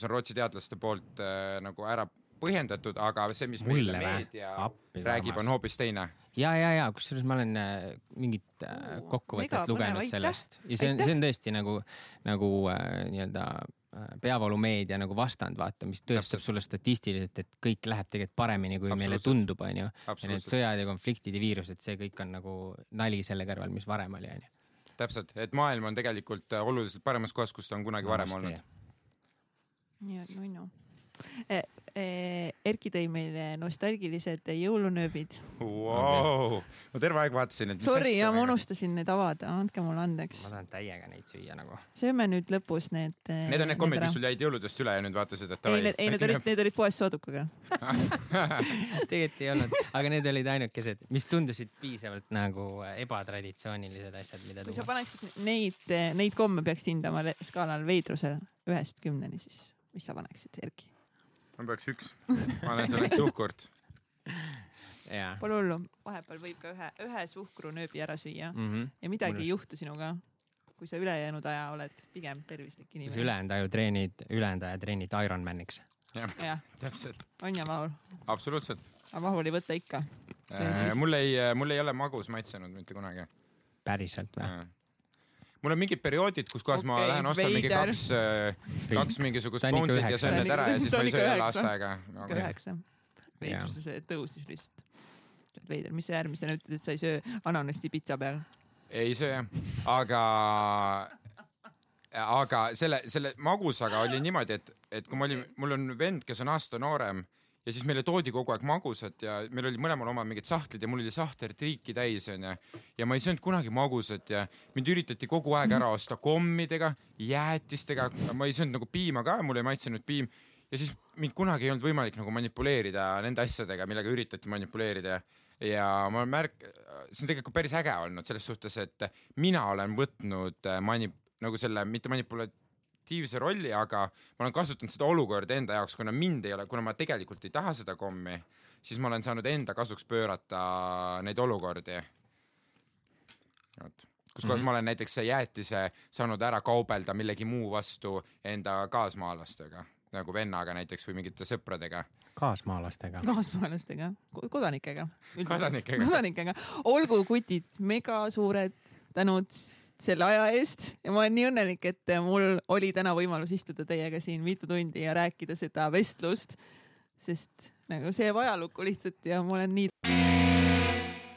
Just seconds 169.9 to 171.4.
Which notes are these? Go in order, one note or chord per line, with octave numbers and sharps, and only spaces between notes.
F2 A#3 B3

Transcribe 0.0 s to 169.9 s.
see on Rootsi teadlaste poolt äh, nagu ära põhjendatud, aga see, mis Mulle meile meedia Appi räägib, on hoopis teine. ja, ja, ja kusjuures ma olen äh, mingit äh, kokkuvõtet põnev, lugenud aitäh. sellest. Ja see on, see on tõesti nagu, nagu äh, nii-öelda peavoolumeedia nagu vastand, vaata, mis tõestab sulle statistiliselt, et kõik läheb tegelikult paremini, kui meile tundub, onju. ja need sõjad ja konfliktid ja viirused, see kõik on nagu nali selle kõrval, mis varem oli, onju. täpselt, et maailm on tegelikult äh, oluliselt paremas kohas, kus ta on kunagi varem olnud. nii et nunnu. Erki tõi meile nostalgilised jõulunööbid. Wow. ma terve aeg vaatasin, et Sorry, ja ma unustasin need avada, andke mulle andeks ma. tahan täiega neid süüa nagu. sööme nüüd lõpus need. Need on need kommid, mis sul jäid jõuludest üle ja nüüd vaatasid, et ei, need, ei, need olid, need olid poes soodukaga. tegelikult ei olnud, aga need olid ainukesed, mis tundusid piisavalt nagu ebatraditsioonilised asjad, mida kui sa paneksid neid, neid komme peaksid hindama skaalal veidrusel ühest kümneni, siis mis sa paneksid, Erki? Ma peaks üks, ma olen selleks suhkurt. jaa. Pole hullu, vahepeal võib ka ühe, ühe suhkrunööbi ära süüa Mm -hmm. ja midagi ei juhtu sinuga. kui sa ülejäänud aja oled pigem tervislik kui sa inimene. ülejäänud aju treenid, ülejäänud aja treenid Ironmaniks. jah, täpselt, on ja Mahul, absoluutselt. aga Mahul ei võta ikka. mul ei, mul ei ole magus maitsenud mitte kunagi. päriselt või? Mul on mingid perioodid, kus kohas okay, ma lähen ostan mingi veider. kaks, kaks mingisugust Ta on ikka pountit ja söön need ära ja siis ma on ei söö jälle üheksa. aasta aega ikka okay.. üheksa. veidruse see tõusis lihtsalt. veider, mis sa järgmisena ütled, et sa ei söö ananassi pitsa peal? ei söö jah, aga, aga selle, selle magusaga oli niimoodi, et, et kui ma olin, mul on vend, kes on aasta noorem ja siis meile toodi kogu aeg magusat ja meil oli mõlemal oma mingid sahtlid ja mul oli sahtel triiki täis onju. ja ma ei söönud kunagi magusat ja mind üritati kogu aeg ära osta kommidega, jäätistega, ma ei söönud nagu piima ka, mulle ei maitsenud piim. Ja siis mind kunagi ei olnud võimalik nagu manipuleerida nende asjadega, millega üritati manipuleerida. Ja ma märk-, see on tegelikult päris äge olnud selles suhtes, et mina olen võtnud äh, mani-, nagu selle mitte manipulatiivse rolli, aga ma olen kasutanud seda olukorda enda jaoks, kuna mind ei ole, kuna ma tegelikult ei taha seda kommi, siis ma olen saanud enda kasuks pöörata neid olukordi. vot, kus kohas mm -hmm. ma olen näiteks jäätise saanud ära kaubelda millegi muu vastu enda kaasmaalastega, nagu vennaga näiteks või mingite sõpradega. kaasmaalastega. kaasmaalastega, kodanikega. Kodanikega. kodanikega, olgu kutid, mega suured tänud selle aja eest ja ma olen nii õnnelik, et mul oli täna võimalus istuda teiega siin mitu tundi ja rääkida seda vestlust. sest nagu see jääb ajalukku lihtsalt ja ma olen nii